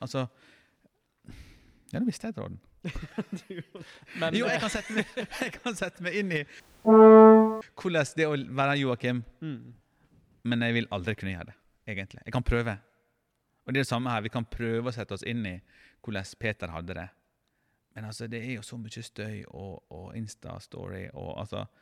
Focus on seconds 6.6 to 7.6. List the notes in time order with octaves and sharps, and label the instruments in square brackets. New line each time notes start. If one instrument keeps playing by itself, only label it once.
[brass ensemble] A3